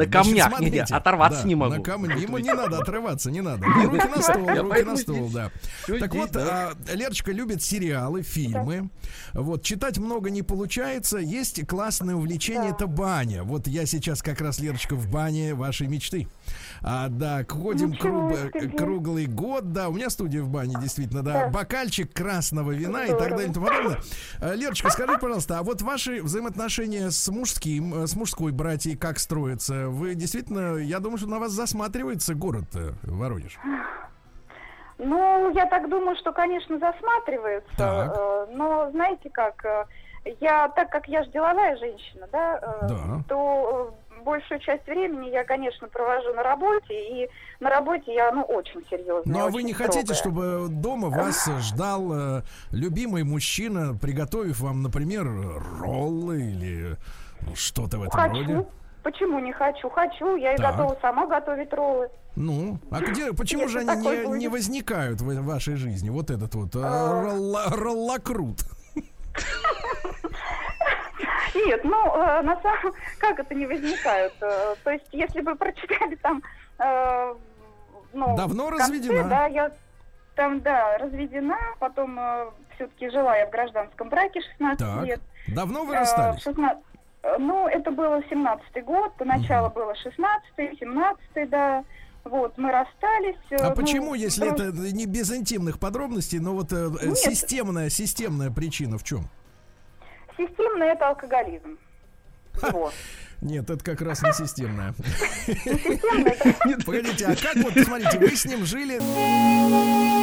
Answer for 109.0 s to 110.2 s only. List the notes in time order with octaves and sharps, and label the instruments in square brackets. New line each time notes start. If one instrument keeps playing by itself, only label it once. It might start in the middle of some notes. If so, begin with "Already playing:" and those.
Already playing: [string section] A#2 A#3 C#4
[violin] G#4
G#4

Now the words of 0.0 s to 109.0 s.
На Значит, камнях. смотрите. Не-не, оторваться не могу. На камне. Ему не надо отрываться, не надо. Руки на стол, Я руки на стол, да. Так вот, а, Лерочка любит сериалы, фильмы. Вот, читать много не получается. Есть классное увлечение, это баня. Вот я сейчас как раз, Лерочка, в бане вашей мечты. А, да, ходим круг- себе. круглый год, да, у меня студия в бане, действительно, да, Да. бокальчик красного вина и так Здорово. далее и тому подобное. Э, Лерочка, скажите, пожалуйста, а вот ваши взаимоотношения с мужским, э, с мужской братьей как строятся? Вы действительно, я думаю, что на вас засматривается город э, Воронеж. Ну, я так думаю, что, конечно, засматривается. Так. э, Но знаете как, э, я, так как я же деловая женщина, да, э, Да. то э, большую часть времени я, конечно, провожу на работе, и на работе я, ну, очень серьезная. Ну а вы не хотите, строгая. чтобы дома вас э, ждал э, любимый мужчина, приготовив вам, например, роллы или ну, что-то в этом Хочу. роде? Почему не хочу? Хочу, я и Так. готова сама готовить роллы. Ну, а где, почему Если же они не, будет. не возникают в вашей жизни? Вот этот вот э, А. роллокрут. Нет, ну, э, на самом... Как это не возникают? Э, То есть, если бы прочитали там... э, ну, Давно конце, разведена? Да, я там, да, разведена, потом все-таки жила я в гражданском браке 16 Так, лет. давно вы Э, расстались? 16 э, Ну, это было 17-й год, начало было 16-й, 17-й, да. Вот, мы расстались. э, А ну, почему, если друж- это не без интимных подробностей, но вот э, э, Нет. системная, системная причина в чем? Системно это алкоголизм. Вот. Нет, это как раз не системная. Системно это... Погодите, а как вот, смотрите, вы с ним жили,